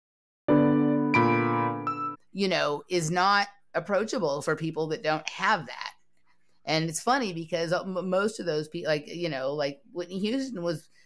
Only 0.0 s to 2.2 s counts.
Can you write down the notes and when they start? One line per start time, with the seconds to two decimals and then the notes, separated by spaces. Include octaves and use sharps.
0.48 D3 B3 D5
1.14 A#2 B5 D7
1.87 E6